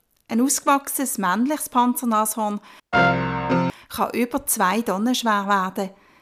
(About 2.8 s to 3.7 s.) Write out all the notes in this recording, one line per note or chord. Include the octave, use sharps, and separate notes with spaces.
C2 C3 F3 F5
C3 F3